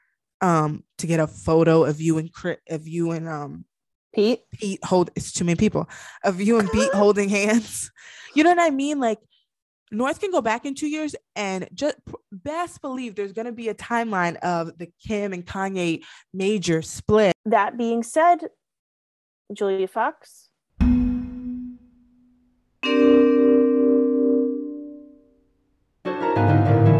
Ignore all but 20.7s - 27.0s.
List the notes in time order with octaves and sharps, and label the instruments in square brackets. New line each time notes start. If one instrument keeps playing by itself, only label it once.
[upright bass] B3
[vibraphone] C4 D4 G4 A#4 D5
[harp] D4 F#4 A4 C5 C#5
E4 A#4 A#5 A6
G#2 B3 F5 G#5 F#6
D3 B3 C4 D#4 A#4
G1 A2 D3 A#4 D5
E3 A3 C#4 E4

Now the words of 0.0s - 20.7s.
um, to get a photo of you and of you and um Pete. Pete hold it's too many people of you and Pete holding hands. You know what I mean? Like North can go back in two years and just best believe there's going to be a timeline of the Kim and Kanye major split. That being said, Julia Fox,